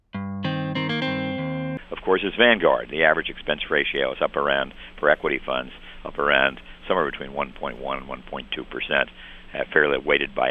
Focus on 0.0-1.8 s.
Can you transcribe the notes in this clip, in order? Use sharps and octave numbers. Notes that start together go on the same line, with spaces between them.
G2
D#3 C4
D#3 C4
A#3
C4
G2
D#2